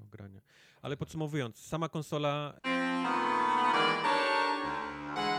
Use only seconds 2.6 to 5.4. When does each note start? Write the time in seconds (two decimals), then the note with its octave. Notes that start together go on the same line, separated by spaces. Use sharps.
2.65 F3 C4
3.04 A#2 D#3 A3 B3
3.73 D#3 E3 G#3 A#3 D5
4.04 D4 D#4 G4 A4 A#4 C#5
4.64 D2
5.16 E3 G#3 D4 F#5